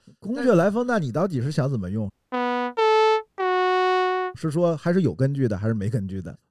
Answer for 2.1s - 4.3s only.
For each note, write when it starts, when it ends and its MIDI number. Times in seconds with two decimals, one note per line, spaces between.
2.33 2.67 59
2.78 3.16 69
3.40 4.28 66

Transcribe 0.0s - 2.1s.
空穴来风，那你到底是想怎么用？